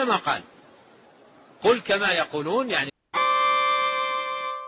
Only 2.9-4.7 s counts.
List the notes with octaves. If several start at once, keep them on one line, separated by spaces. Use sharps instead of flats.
C5 D5